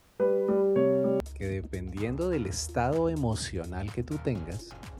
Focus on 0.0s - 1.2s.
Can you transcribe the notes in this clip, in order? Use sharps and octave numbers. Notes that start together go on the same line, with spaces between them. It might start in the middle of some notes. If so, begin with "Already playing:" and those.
G3 B4
G3
C3 C#5
G3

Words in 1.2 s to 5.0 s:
Que dependiendo del estado emocional que tú tengas,